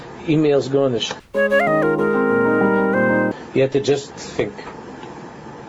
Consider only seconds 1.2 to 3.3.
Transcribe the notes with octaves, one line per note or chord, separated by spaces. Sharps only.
G#3 C#5
C#4 C#5
F5
D#3 D#5
F4 A#4
G#3 A#4
C4
A#2
D#4
G3
C4
A#2 C5
D#4